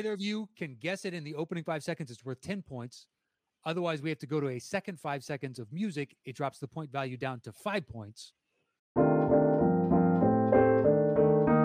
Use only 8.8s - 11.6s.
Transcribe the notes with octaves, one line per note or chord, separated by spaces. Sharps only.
C3 D#3 A3 D4 F4
C3 D#3 A3 D4 F4
G2 F3 C4 F4 A#4
G2 F3 C4 F4 A#4
A2 A3 C4 G4 C5
A2 A3 C4 G4 C5
D#3 A3 D4
D#3 A3 D4
D#3 A#3 D#4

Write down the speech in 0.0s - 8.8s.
either of you can guess it in the opening five seconds, it's worth 10 points. Otherwise, we have to go to a second five seconds of music. It drops the point value down to five points.